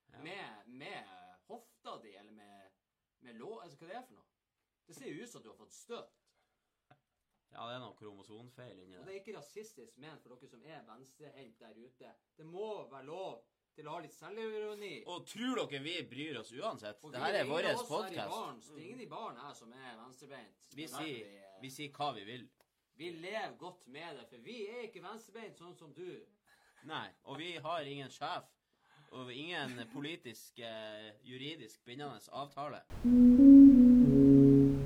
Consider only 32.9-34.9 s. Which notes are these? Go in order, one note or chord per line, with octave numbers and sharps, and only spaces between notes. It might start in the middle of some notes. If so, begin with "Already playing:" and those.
B3
C#4
B3
C#3